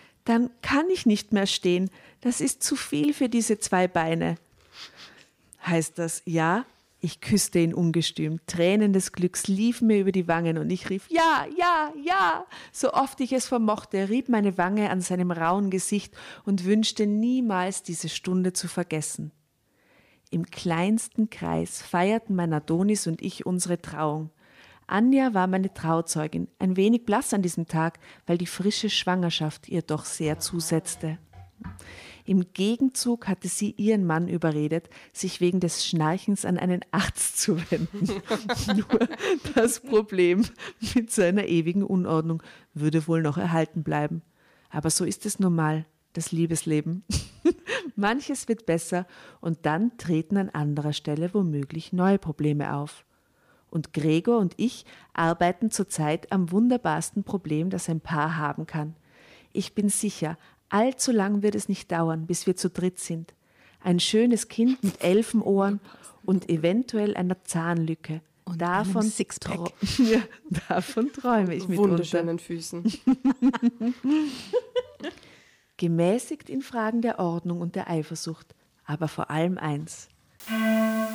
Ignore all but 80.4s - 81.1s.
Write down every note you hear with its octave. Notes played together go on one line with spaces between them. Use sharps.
A3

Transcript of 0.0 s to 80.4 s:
dann kann ich nicht mehr stehen. Das ist zu viel für diese zwei Beine. Heißt das ja? Ich küsste ihn ungestüm. Tränen des Glücks liefen mir über die Wangen und ich rief Ja, ja, ja. So oft ich es vermochte, rieb meine Wange an seinem rauen Gesicht und wünschte niemals diese Stunde zu vergessen. Im kleinsten Kreis feierten mein Adonis und ich unsere Trauung. Anja war meine Trauzeugin, ein wenig blass an diesem Tag, weil die frische Schwangerschaft ihr doch sehr zusetzte. Im Gegenzug hatte sie ihren Mann überredet, sich wegen des Schnarchens an einen Arzt zu wenden. Nur das Problem mit seiner ewigen Unordnung würde wohl noch erhalten bleiben. Aber so ist es nun mal, das Liebesleben. Manches wird besser und dann treten an anderer Stelle womöglich neue Probleme auf. Und Gregor und ich arbeiten zurzeit am wunderbarsten Problem, das ein Paar haben kann. Ich bin sicher, allzu lang wird es nicht dauern, bis wir zu dritt sind. Ein schönes Kind mit Elfenohren und eventuell einer Zahnlücke. Und davon, ja, davon träume ich mitunter. Wunderschönen Füßen. Gemäßigt in Fragen der Ordnung und der Eifersucht, aber vor allem eins: